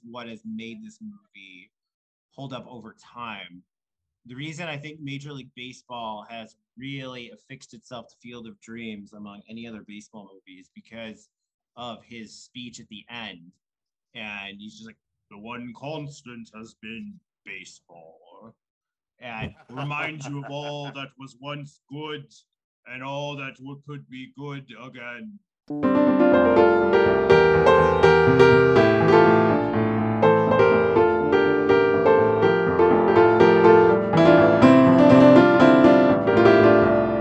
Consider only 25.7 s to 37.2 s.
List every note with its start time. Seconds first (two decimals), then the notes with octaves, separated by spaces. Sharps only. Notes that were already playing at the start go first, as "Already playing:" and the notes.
Already playing: D3
25.83 G3 C4
25.95 D4
26.07 G3 C4
26.19 D4 F4
26.32 F1 C5
26.45 A#4
26.56 G3 F4 A4
26.81 G3
26.93 G4 A#4
27.06 C2
27.30 E2 G4 A#4
27.54 E2
27.66 A4 C5
27.78 E2
28.02 E2 G4 A#4
28.27 C3
28.39 G4 A#4
28.51 C3
28.76 A2 E4 G4
29.00 E3
29.08 G4
29.12 F4 A4
29.25 A2
29.49 A#1
29.73 A2
29.98 A2
30.22 E3 A4 C5
30.47 F1 C5
30.59 G4 A#4
30.72 F1
30.96 F1 F4 A4
31.21 D3
31.32 G4 A#4
31.45 D3
31.69 A1 G4 A#4
31.94 A1
32.06 A4 C5
32.18 A2
32.42 F3 G4 A#4
32.67 F2
32.79 F4 A4
32.91 F1
33.08 G4
33.16 A2 F4 A4
33.40 F3 G4 A#4
33.64 A2 F4 A4
33.89 G3
34.13 E3 E4
34.25 D4 F4
34.38 A1
34.62 C3 C4 E4
34.87 F3
34.98 D4
35.09 C3 C4
35.20 D4
35.35 G3 D4 F4
35.54 F4
35.60 D3 C4 E4
35.84 G3 D4 F4
36.09 A1
36.27 G4 A#4
36.33 A2 F4
36.45 E4 G4
36.58 A2
36.64 D4 F4
36.82 C2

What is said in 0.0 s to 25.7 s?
what has made this movie hold up over time. The reason I think Major League Baseball has really affixed itself to Field of Dreams among any other baseball movies because of his speech at the end. And he's just like, the one constant has been baseball. And reminds you of all that was once good and all that could be good again.